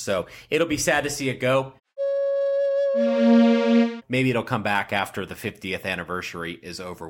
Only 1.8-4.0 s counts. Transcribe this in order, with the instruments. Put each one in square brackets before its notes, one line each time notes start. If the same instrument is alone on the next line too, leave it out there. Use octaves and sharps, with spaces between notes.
[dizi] C#5
[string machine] A#3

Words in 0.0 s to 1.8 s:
So it'll be sad to see it go.